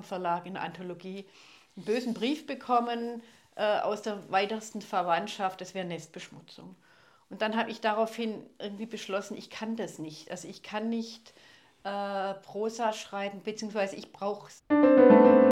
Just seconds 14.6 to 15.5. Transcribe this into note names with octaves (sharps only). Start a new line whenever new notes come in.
D4
C4
B3
A3
C4